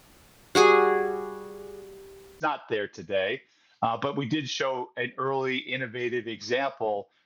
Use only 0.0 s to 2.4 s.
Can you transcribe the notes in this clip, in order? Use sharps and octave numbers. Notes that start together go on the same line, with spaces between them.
G3 F#4 G#4 G#5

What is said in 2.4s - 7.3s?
not there today, uh, but we did show an early innovative example